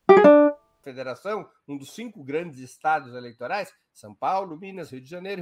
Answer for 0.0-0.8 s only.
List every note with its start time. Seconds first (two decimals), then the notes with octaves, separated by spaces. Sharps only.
0.09 G4
0.17 G#4
0.24 D4